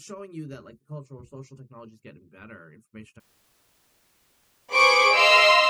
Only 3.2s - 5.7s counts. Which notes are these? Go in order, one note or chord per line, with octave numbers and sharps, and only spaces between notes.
G#4 B4 C5 C#6 D6 D7
D#5 F5 C6 E6